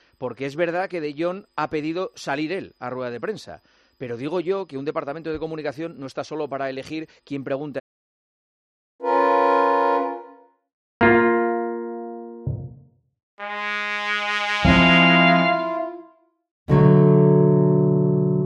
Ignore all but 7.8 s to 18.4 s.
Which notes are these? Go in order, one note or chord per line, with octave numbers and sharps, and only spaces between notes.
C#4 F4 A#4 B4
A#3 F4
G#3
F3 C4 E4 F4 F5
B2 D3 F#3 A3